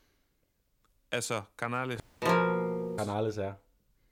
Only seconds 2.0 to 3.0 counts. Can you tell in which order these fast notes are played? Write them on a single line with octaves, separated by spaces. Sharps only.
B2 F3 A#3